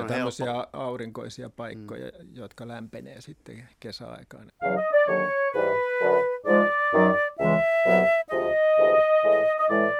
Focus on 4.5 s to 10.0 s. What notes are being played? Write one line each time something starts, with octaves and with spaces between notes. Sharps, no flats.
E2 C#3 F#3 F5
D#5
D5
D#2 D3 F#3 C#5
G#2 E3 G3 B4
F#2 D3 F#3
G#2 F3 G#3 D5
F#2 D#3 F#3
C#2 C#3 E3 G#3 E5
C2 B2 F#3
D2 C3 F3 G#3 D#5
D2 C3 E3 G#3
A2 E3 G#3
D#5
A2 E3 G#3 D5